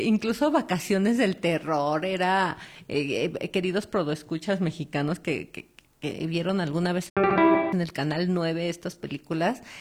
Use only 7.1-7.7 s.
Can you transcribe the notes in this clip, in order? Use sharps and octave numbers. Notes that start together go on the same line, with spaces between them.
G3
G4
G3
E4